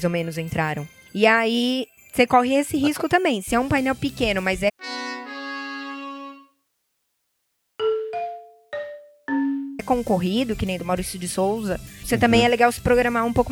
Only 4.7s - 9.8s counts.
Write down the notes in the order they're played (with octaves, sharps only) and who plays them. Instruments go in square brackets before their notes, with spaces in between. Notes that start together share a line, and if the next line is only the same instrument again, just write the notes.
[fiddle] B3 C#4 [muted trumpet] F#4
[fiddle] C#4 C#5 [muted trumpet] G#4
[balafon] A4
F5
D5
C#4